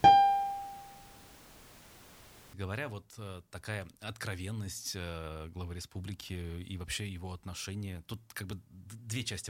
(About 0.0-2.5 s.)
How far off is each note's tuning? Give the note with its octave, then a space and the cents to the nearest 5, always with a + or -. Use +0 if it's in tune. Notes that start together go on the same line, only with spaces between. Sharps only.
G5 +25